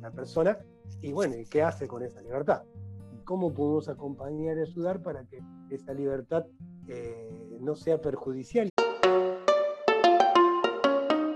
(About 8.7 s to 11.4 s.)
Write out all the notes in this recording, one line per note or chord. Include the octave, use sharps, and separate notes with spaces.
A#4
F#3
D5
A4
F4
G5
F4
A#4
C#4
D#4